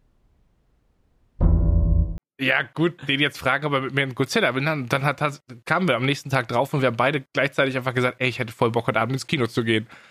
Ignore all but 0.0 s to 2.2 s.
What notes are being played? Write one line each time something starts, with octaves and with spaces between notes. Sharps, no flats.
D#1 G#1 E2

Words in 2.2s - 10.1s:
ja, gut, den jetzt fragen, ob er mit mir in Godzilla bin, dann, dann hat, das- kamen wir am nächsten Tag drauf und wir haben beide gleichzeitig einfach gesagt, ey, ich hätte voll Bock, heute Abend ins Kino zu gehen.